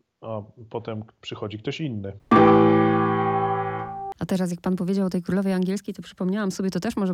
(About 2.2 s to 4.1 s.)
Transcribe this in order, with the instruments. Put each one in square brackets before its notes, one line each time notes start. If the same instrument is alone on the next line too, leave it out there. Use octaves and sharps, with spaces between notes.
[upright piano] A2 E3 [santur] G4 D6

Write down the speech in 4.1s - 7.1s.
A teraz, jak pan powiedział o tej królowej angielskiej, to przypomniałam sobie, to też może